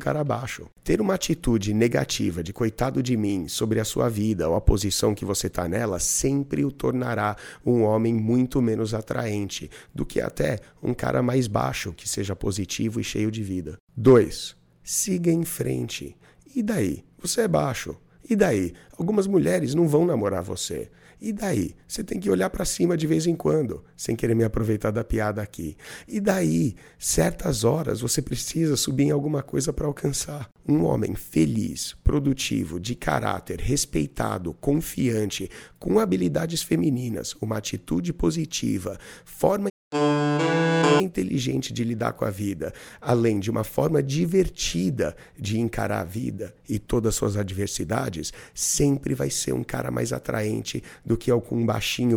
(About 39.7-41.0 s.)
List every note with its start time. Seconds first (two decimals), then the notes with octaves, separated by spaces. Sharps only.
39.93 D3
40.39 E3
40.83 D3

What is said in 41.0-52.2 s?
inteligente de lidar com a vida, além de uma forma divertida de encarar a vida e todas suas adversidades, sempre vai ser um cara mais atraente do que algum baixinho